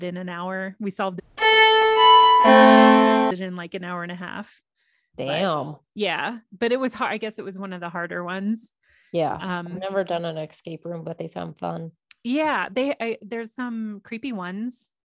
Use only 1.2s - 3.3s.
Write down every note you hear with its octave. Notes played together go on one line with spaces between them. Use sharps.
A4
B5
A3 C4